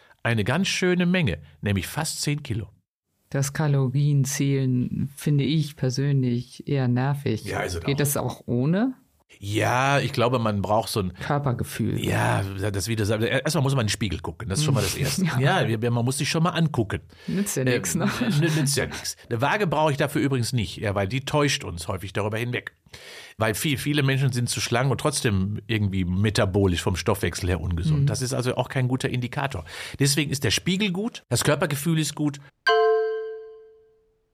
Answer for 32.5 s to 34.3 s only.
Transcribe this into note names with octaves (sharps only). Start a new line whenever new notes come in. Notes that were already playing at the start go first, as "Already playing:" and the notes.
A4 F5 C6 G6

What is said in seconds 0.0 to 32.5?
eine ganz schöne Menge, nämlich fast 10 Kilo. Das Kalorienzählen finde ich persönlich eher nervig. Ja, also Geht das auch ohne? Ja, ich glaube, man braucht so ein Körpergefühl. Ja, das wieder erstmal muss man in den Spiegel gucken, das ist schon mal das erste. ja, ja man muss sich schon mal angucken. Nützt ja nichts, ne? Nützt ja nichts. Eine Waage brauche ich dafür übrigens nicht, ja, weil die täuscht uns häufig darüber hinweg. Weil viel, viele Menschen sind zu schlank und trotzdem irgendwie metabolisch vom Stoffwechsel her ungesund. Mhm. Das ist also auch kein guter Indikator. Deswegen ist der Spiegel gut, das Körpergefühl ist gut